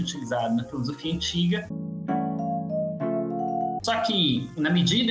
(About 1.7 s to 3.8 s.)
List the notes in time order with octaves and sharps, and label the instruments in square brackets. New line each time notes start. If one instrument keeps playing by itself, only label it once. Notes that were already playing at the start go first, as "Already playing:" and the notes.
Already playing: [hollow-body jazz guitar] G2 E3 A3 C#4
[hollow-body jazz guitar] G2 E3 A3 C#4 E4 [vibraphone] F#5
[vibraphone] F5
D#5
[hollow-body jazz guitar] C#2 C#3 F3 A3 [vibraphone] E5
[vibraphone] F5
F#5
F5
F#5